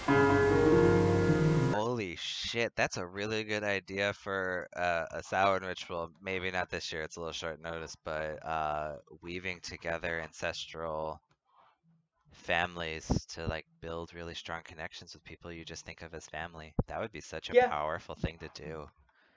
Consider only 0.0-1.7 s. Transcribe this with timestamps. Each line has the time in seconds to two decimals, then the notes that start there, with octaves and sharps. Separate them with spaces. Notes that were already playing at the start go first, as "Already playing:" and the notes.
Already playing: G1
0.08 C#3
0.15 G2
0.30 C#3
0.43 G1
0.50 D#3
0.66 D#3
0.72 G2 F3
1.01 G1
1.28 D#3
1.57 C3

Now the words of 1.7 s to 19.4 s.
Holy shit, that's a really good idea for uh, a Samhain ritual. Maybe not this year; it's a little short notice, but uh, weaving together ancestral families to like build really strong connections with people you just think of as family. That would be such a Yeah. powerful thing to do.